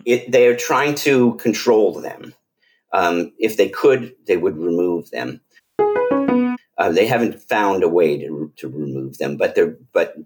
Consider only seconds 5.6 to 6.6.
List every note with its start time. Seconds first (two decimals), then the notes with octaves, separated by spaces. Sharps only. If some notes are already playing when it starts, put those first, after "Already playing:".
5.79 G#4
5.96 B4
6.11 C#4
6.28 B3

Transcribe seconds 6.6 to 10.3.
Uh, they haven't found a way to, to remove them, but they but